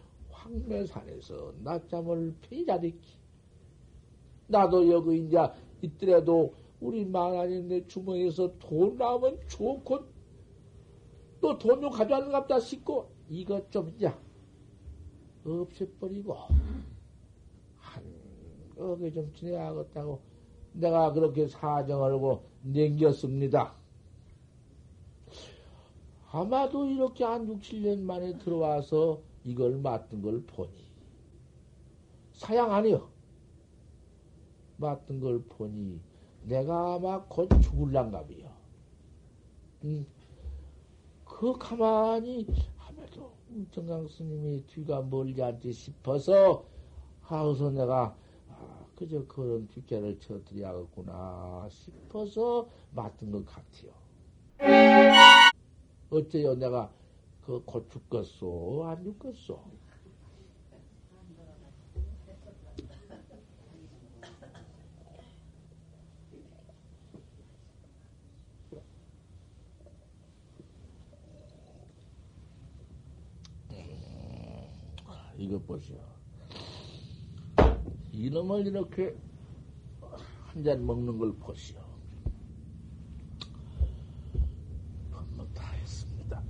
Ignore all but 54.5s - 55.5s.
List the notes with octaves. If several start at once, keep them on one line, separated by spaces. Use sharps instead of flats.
A3 C#4 G4
A#5 B5 C#6 F#6